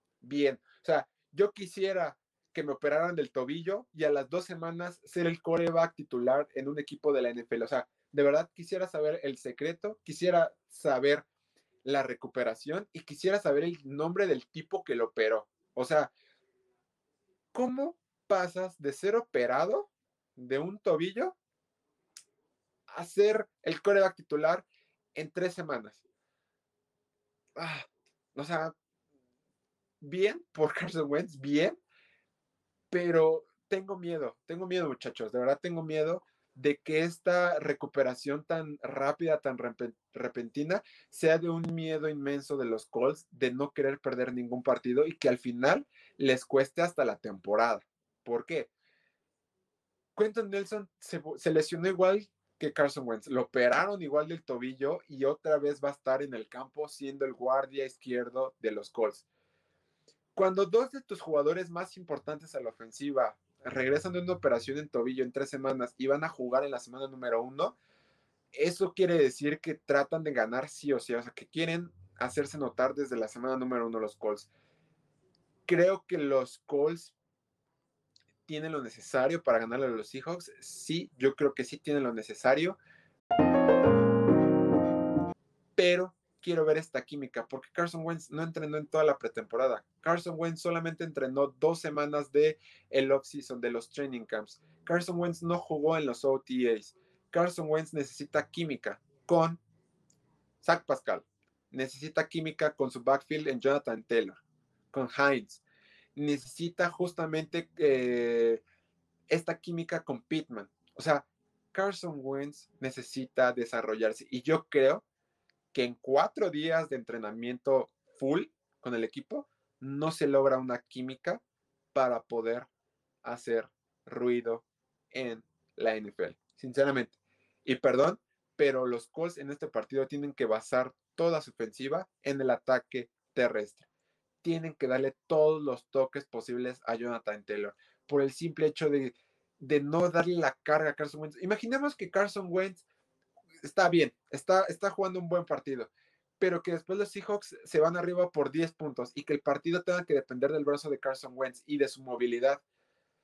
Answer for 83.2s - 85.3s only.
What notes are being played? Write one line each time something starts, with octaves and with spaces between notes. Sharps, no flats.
F5
F3 C4 D#4 D#5
C#5
C5
A#2 G#3 C#4 A#4
D#3 F#3 C4 D#4
F3 C4 D#4
F3